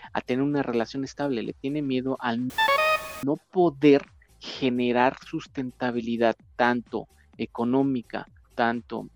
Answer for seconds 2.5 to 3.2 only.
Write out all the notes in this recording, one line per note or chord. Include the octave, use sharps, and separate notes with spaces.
A5
C#5
D#5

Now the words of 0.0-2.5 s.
a tener una relación estable, le tiene miedo al